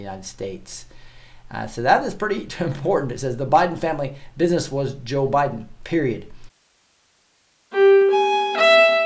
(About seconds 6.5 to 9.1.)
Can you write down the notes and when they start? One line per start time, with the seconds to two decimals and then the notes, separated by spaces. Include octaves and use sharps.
7.72 G4
8.11 G#5
8.57 E5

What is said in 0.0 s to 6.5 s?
United States. Uh, so that is pretty important. It says the Biden family business was Joe Biden, period.